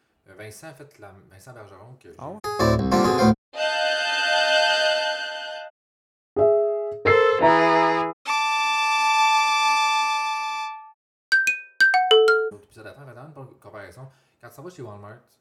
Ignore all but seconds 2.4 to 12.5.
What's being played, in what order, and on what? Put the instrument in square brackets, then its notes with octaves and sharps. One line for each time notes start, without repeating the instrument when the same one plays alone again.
[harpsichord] G#4
D2 A2 C4 E4 D5
C2
D3 G3 A#3 C4 D4 F4
B2 D3 C4 G#4
D2 A2 B3 C5 F5 G5
[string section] D#5 F5 A5 F#6 G6
[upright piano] G#4 E5
[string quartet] A4 C5 [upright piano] A#4 E6 C7
[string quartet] E3 G#4 [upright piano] E5 A#5
[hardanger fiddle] A5 D6
[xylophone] G6
D#7
G6
F#5
A4
F6